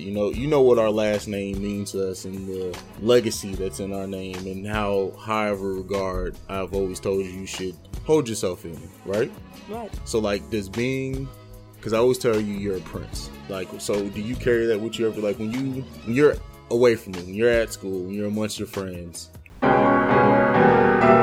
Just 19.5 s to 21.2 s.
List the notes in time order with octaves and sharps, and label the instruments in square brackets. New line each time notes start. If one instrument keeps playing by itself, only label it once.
[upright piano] C#2 B2 G#3 C#4 G5
C#6
C#2 B2 G#3 C#4
E2 B2 G3 A#3
B2 G3 A#3 E5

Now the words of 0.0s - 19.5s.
You know, you know what our last name means to us and the legacy that's in our name and how high of a regard I've always told you you should hold yourself in, right? Right. So like does being because I always tell you you're a prince. Like so do you carry that with you ever like when you when you're away from me, when you're at school, when you're amongst your friends,